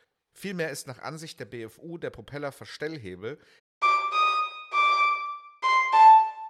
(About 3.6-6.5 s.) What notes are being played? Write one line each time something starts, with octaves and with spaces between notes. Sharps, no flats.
D6
D#6
D6
C6
A5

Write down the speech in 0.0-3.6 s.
Vielmehr ist nach Ansicht der BFU der Propellerverstellhebel